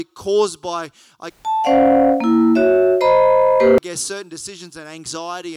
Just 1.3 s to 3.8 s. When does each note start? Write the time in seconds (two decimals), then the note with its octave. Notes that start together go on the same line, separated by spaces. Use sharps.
1.45 A5
1.64 C#4 C5 D5 F5 F#5
2.20 A#3 E4
2.55 F#4 C#5 E5
3.01 C5 D#5 A#5 B5
3.60 A#3 G4 B4 C5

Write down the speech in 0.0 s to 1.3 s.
caused by, I